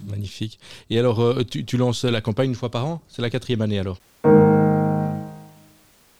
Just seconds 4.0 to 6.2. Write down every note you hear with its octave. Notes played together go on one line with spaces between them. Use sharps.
G#2 D#3 A#3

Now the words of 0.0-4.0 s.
Magnifique. Et alors, euh, tu, tu lances la campagne une fois par an? C'est la quatrième année alors?